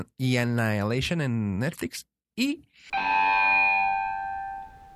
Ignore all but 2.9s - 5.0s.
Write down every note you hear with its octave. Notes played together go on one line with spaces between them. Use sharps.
G5 A5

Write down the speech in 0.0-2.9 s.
y Annihilation en Netflix. Y